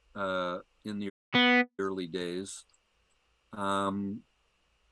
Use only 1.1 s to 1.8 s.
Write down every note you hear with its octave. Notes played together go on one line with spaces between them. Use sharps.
B3